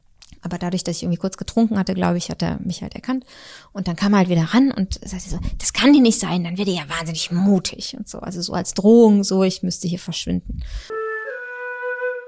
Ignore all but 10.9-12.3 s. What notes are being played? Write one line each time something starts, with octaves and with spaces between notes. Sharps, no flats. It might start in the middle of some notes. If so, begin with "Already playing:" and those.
Already playing: A4
C#5
B4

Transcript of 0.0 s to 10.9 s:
Aber dadurch, dass ich irgendwie kurz getrunken hatte, glaube ich, hat er mich halt erkannt. Und dann kam er halt wieder ran und sagte so, das kann die nicht sein, dann wird er ja wahnsinnig mutig und so. Also so als Drohung, so, ich müsste hier verschwinden.